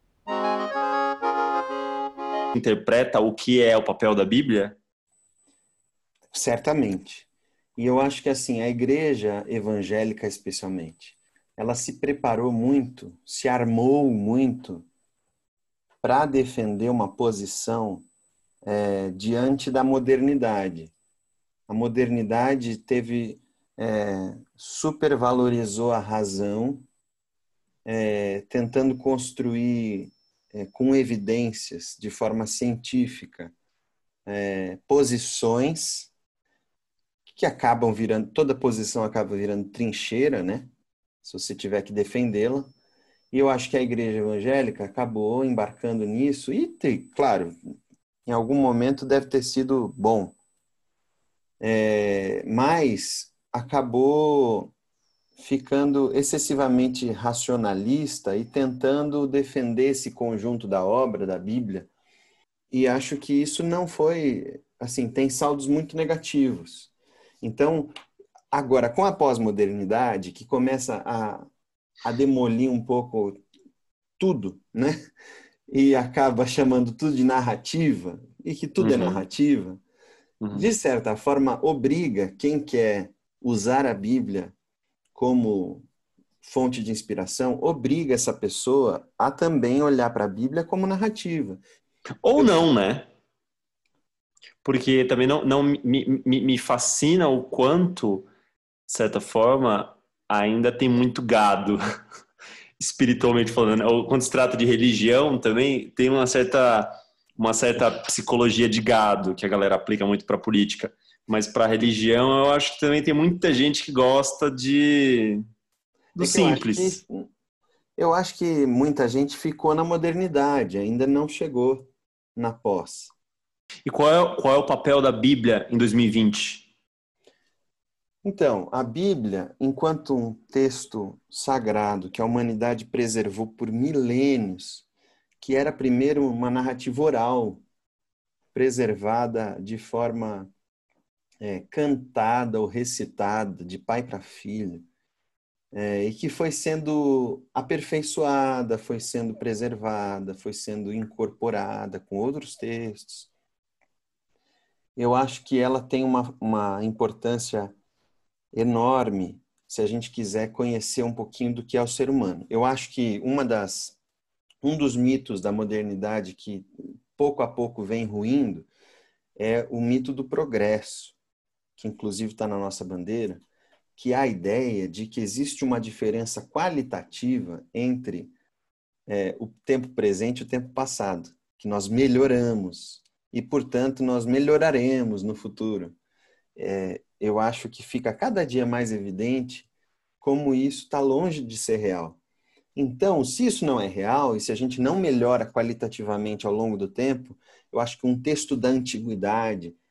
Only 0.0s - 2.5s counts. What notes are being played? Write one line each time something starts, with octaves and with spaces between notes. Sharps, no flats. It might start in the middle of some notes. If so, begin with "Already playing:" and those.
G#3 C4 F#4 A#5
G#5
D#5
C#4 G#4 C#5
C5
C#5
C#4 F4 G#4 A#4
A#4
C5
C#4 G#4
C#4 F4 G#4
D#5